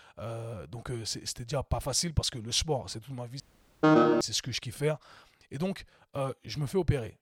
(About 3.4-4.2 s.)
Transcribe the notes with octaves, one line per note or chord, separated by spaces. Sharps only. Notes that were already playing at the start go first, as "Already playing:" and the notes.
D#3
A#2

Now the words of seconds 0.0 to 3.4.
Euh, donc euh, c'était déjà pas facile parce que le sport, c'est toute ma vie,